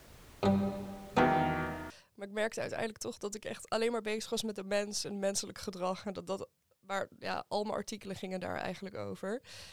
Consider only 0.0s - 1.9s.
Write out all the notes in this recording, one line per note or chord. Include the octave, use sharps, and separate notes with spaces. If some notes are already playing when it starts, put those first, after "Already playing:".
G2 G3
E2 D#3 B3 F#4